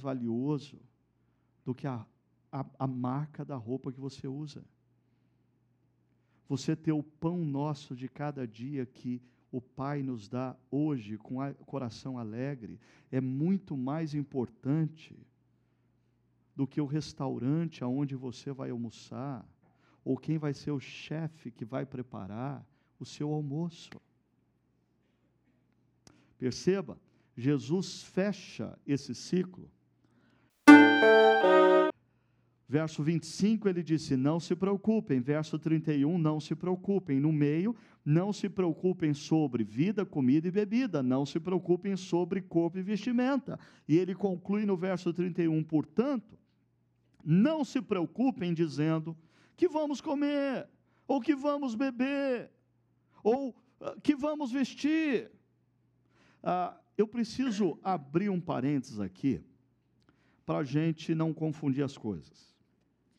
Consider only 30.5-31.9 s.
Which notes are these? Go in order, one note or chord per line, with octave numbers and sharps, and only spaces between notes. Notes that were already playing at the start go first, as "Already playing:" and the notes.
A2 D4 G5
A3
F#3 D#4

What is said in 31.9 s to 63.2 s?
Verso 25 ele disse: Não se preocupem. Verso 31, não se preocupem. No meio, não se preocupem sobre vida, comida e bebida. Não se preocupem sobre corpo e vestimenta. E ele conclui no verso 31, portanto, não se preocupem dizendo que vamos comer, ou que vamos beber, ou uh, que vamos vestir. Uh, eu preciso abrir um parênteses aqui, para a gente não confundir as coisas.